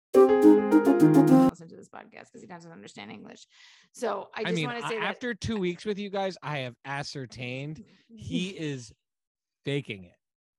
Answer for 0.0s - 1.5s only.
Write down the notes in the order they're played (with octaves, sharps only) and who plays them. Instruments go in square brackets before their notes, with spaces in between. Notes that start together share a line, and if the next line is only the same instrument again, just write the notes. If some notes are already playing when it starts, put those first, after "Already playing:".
[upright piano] C4 [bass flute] G4
[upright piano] G#4
[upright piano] G#3 [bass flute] D#4
[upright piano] G#4
[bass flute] D#4 [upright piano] A#4
[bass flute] C#4 [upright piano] F4
[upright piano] D#3 [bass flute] D#4
[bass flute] C#4 [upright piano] F4
[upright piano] F3 [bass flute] C4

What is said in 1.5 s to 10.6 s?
listen to this podcast because he doesn't understand English. So I I, just mean, want to I- say that after two weeks with you guys, I have ascertained he is faking it.